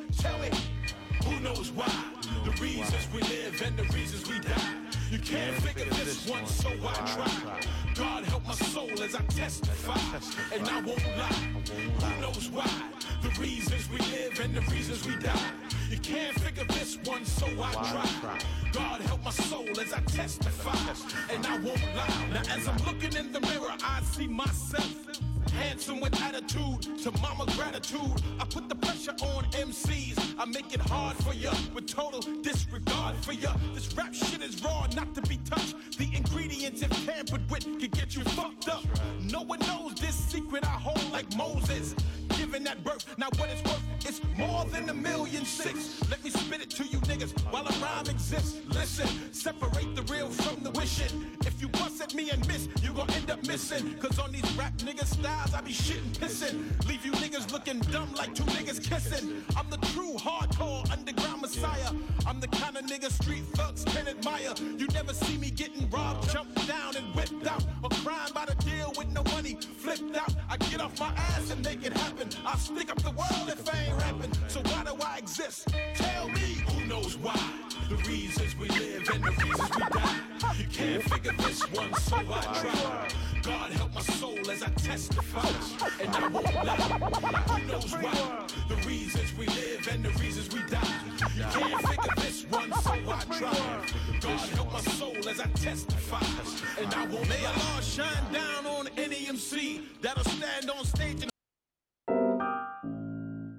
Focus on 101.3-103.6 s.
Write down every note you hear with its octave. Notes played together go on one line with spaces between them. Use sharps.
G3 B3 C4 F#4 A#4 E5
G5 D6 D#6 F6 G6
A1